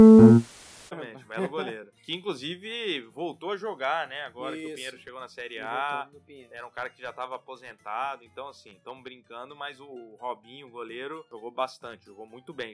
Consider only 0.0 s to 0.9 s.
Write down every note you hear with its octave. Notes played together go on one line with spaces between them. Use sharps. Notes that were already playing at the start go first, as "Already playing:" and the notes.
Already playing: A3
A#2